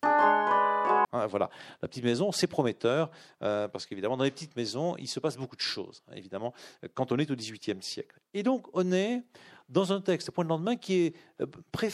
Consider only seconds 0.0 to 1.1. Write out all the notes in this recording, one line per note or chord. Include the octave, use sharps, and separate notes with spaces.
D4 G#4
G#3 C#5 C6
B4 D5
G#3 F#4 C#5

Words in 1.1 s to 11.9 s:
Hein, voilà. La Petite Maison, c'est prometteur, euh, parce qu'évidemment, dans les petites maisons, il se passe beaucoup de choses, hein, évidemment, quand on est au XVIIIe siècle. Et donc, on est dans un texte, point de lendemain, qui est euh,